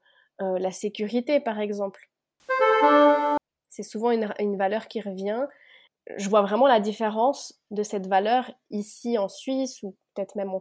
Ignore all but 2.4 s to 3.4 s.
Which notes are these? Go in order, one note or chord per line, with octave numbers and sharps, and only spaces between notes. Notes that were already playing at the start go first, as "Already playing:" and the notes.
C5
A4
A4
D4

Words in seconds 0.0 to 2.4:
euh, la sécurité, par exemple.